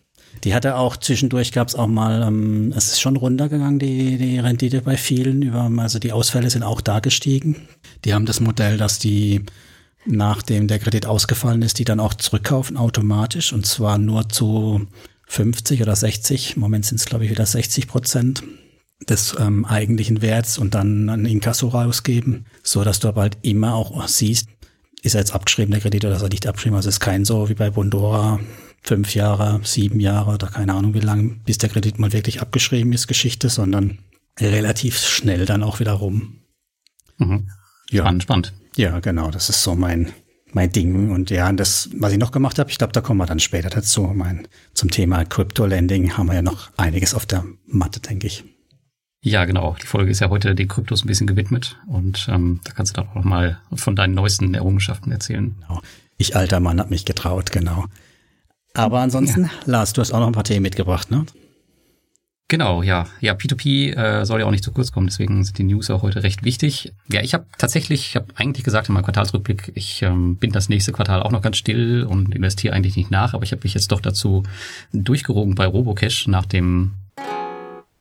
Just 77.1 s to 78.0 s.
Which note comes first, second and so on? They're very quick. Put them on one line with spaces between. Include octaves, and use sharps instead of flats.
C#4 F#3 B3 G#4 F3